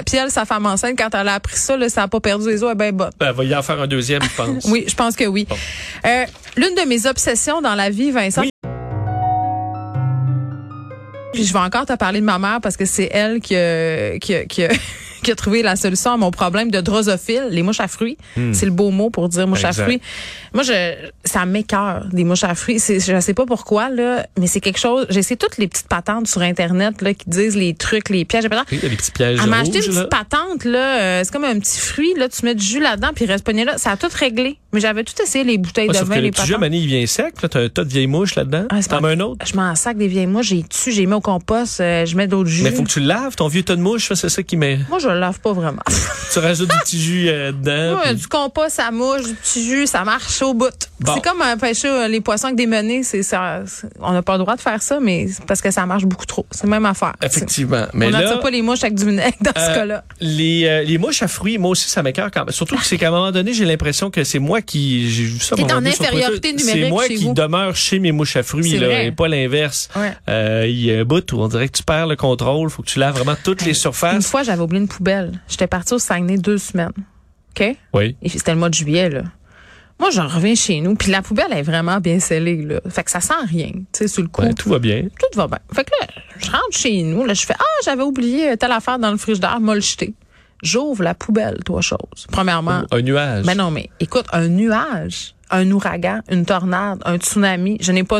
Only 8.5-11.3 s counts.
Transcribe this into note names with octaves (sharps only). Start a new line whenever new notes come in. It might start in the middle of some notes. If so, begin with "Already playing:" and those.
B1
G#2
F#5
A#5
C#4
E6
C3
D4
F6
D#6
C5
C#5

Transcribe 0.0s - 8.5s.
Puis elle, sa femme enceinte, quand elle a appris ça, là, ça n'a pas perdu les os, elle bien bonne. ben, va y en faire un deuxième, je pense. Oui, je pense que oui. Euh, L'une de mes obsessions dans la vie, Vincent, Oui.